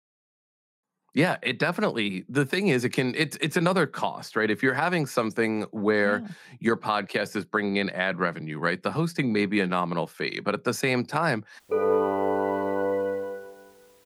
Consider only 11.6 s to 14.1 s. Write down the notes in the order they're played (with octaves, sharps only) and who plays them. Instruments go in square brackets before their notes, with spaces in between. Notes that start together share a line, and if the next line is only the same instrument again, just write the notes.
[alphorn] G2 [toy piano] A4 [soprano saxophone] B4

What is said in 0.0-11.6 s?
Yeah, it definitely. The thing is, it can. It's it's another cost, right? If you're having something where yeah. your podcast is bringing in ad revenue, right? The hosting may be a nominal fee, but at the same time,